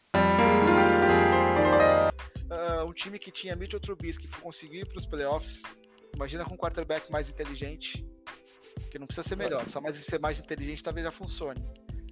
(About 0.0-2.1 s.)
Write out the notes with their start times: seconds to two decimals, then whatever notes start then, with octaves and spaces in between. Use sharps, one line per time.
0.14 F2 G3
0.39 A#3
0.46 G#3
0.61 D#3
0.67 F4
0.78 G4
1.02 G4
1.09 F2 G#4
1.32 C5
1.56 D#3 D5
1.65 C5
1.73 D5
1.80 D#5